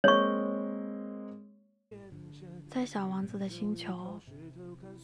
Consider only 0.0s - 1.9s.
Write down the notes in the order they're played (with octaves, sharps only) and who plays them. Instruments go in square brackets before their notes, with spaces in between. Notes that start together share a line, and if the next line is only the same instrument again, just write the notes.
[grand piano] G#3 A#3 C4 [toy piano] C#5 C#6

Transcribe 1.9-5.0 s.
在小王子的星球，